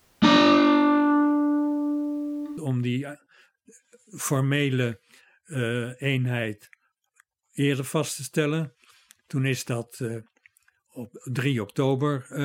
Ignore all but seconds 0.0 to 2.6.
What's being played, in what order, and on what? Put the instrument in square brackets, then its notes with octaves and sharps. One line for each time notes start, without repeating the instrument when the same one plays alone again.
[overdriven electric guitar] D4 A#5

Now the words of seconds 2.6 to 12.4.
om die eh, formele eh, eenheid eerder vast te stellen. Toen is dat eh, op 3 oktober